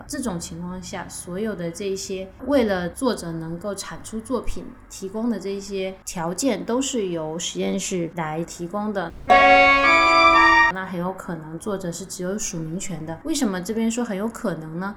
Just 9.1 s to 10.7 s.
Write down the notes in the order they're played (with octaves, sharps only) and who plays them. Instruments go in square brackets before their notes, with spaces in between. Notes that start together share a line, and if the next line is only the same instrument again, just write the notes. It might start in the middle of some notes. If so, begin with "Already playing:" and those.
[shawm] C#4 [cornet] C#5 [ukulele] F#5
[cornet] E4 [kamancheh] D6
[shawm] A#5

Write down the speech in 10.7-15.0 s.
那很有可能作者是只有署名权的。为什么这边说很有可能呢？